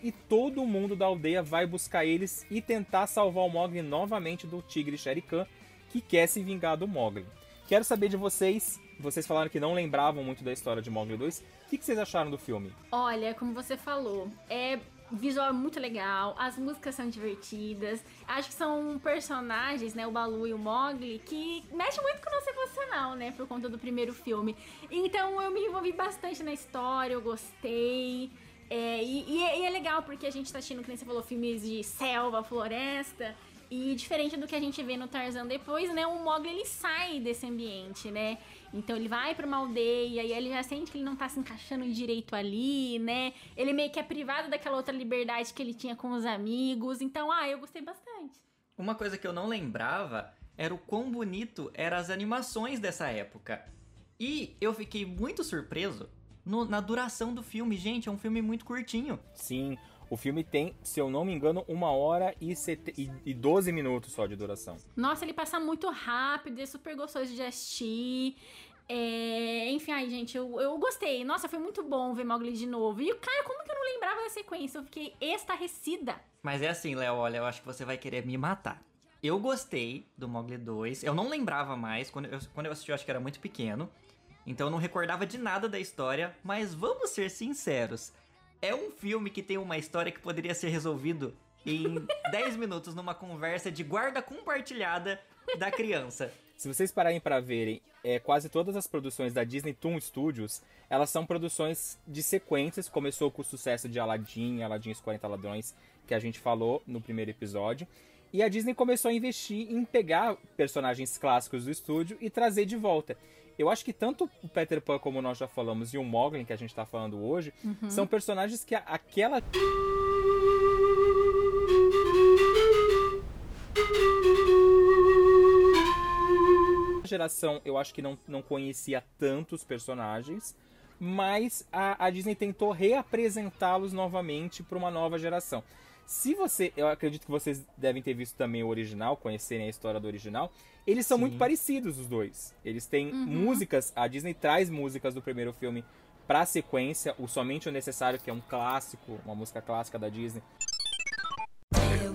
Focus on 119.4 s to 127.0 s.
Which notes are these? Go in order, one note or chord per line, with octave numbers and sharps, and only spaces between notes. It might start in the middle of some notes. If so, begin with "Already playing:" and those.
F#4
G4
F#4
G4
F4
F#4
G4
A4
G#4
G4
G#4
G#4
G4
F#4
G4
F#4
E4
F4